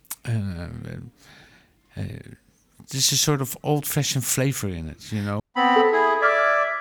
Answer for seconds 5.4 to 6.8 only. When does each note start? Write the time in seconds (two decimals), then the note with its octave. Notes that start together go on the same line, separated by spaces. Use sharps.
5.56 B3 C4 B5
5.76 A4
5.92 E4 G#4
6.21 D5 E5 D6 F6 G#6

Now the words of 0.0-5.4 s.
uh, uh, there's a sort of old-fashioned flavor in it, you know.